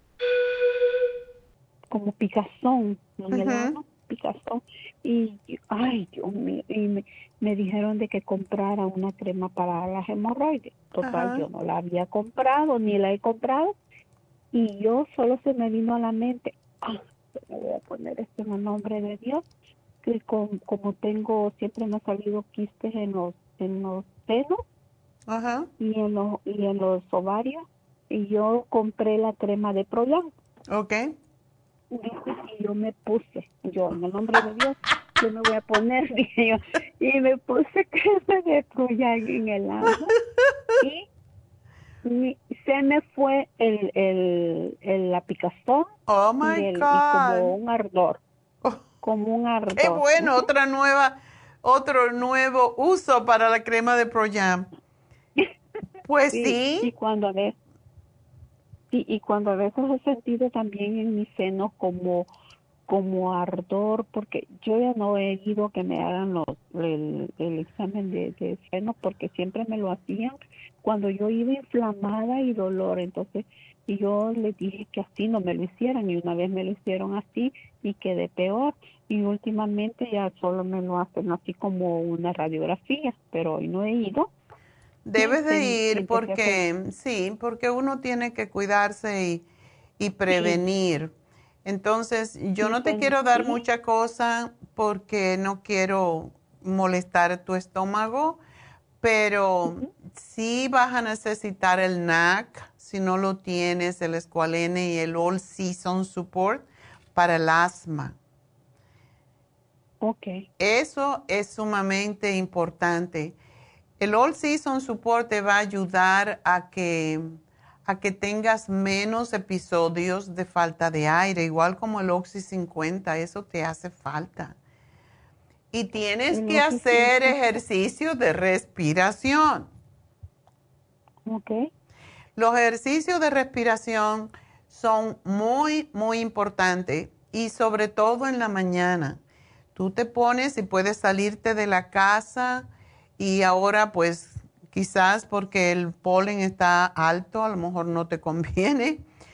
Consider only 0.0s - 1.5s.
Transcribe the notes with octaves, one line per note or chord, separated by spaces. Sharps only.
B4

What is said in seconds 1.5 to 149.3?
como picazón, ¿no me picazón. Y, ay, Dios mío, y me, me, dijeron de que comprara una crema para las hemorroides. Total, yo no la había comprado, ni la he comprado. Y yo solo se me vino a la mente, ah, me voy a poner esto en el nombre de Dios, que con, como tengo, siempre me han salido quistes en los, en los senos y en los, y en los ovarios, y yo compré la crema de Proyan. Okay y yo me puse, yo en el nombre de Dios, yo me voy a poner, dije yo, y me puse crema de Proyag en el agua y, se me fue el, el, el la picazón oh my y, como un ardor, oh. como un ardor. Qué bueno, otra nueva, otro nuevo uso para la crema de Proyam. Pues sí. Y cuando ves y cuando a veces he sentido también en mi seno como como ardor, porque yo ya no he ido que me hagan los, el, examen de, de seno, porque siempre me lo hacían cuando yo iba inflamada y dolor, entonces y yo les dije que así no me lo hicieran y una vez me lo hicieron así y quedé peor. Y últimamente ya solo me lo hacen así como una radiografía, pero hoy no he ido Debes de ir porque, sí, porque uno tiene que cuidarse y, prevenir. Entonces, yo no te quiero dar mucha cosa porque no quiero molestar tu estómago, pero sí vas a necesitar el NAC, si no lo tienes, el Esqualene y el All Season Support para el asma. Ok. Eso es sumamente importante. El All Season Support te va a ayudar a que, a que tengas menos episodios de falta de aire, igual como el Oxy 50, eso te hace falta. Y tienes que hacer ejercicios de respiración. Ok. Los ejercicios de respiración son muy, muy importantes y sobre todo en la mañana. Tú te pones y puedes salirte de la casa y ahora pues quizás porque el polen está alto, a lo mejor no te conviene,